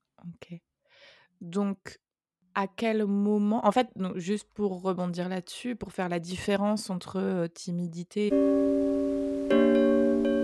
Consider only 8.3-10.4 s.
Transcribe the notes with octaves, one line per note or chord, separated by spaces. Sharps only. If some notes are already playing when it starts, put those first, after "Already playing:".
Already playing: C#4 G4 D5
A#3 D4 G4 C#5
C#5
C#5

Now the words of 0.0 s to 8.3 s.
Ok. Donc, à quel moment, en fait, juste pour rebondir là-dessus, pour faire la différence entre timidité